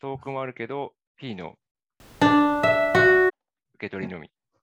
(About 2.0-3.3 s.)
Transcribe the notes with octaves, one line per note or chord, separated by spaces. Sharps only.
D4
E5
F#4